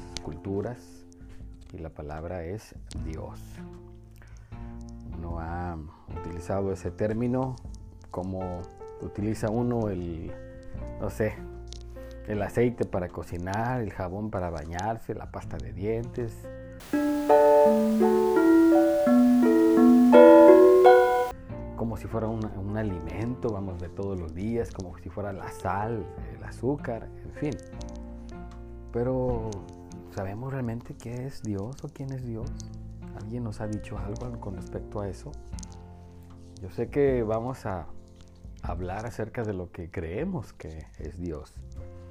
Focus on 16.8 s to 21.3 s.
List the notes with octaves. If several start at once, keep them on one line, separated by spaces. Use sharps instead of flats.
D4
A4 D5 F#5 A5
A3
F#4 A4 F#5 A5
E4
D5 F#5
B3
E4 A4
B3
E4 B4 D5 A5
F#4
B4 F#5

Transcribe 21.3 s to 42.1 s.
como si fuera un, alimento, vamos, de todos los días, como si fuera la sal, el azúcar, en fin. Pero, ¿sabemos realmente qué es Dios o quién es Dios? ¿Alguien nos ha dicho algo con respecto a eso? Yo sé que vamos a hablar acerca de lo que creemos que es Dios.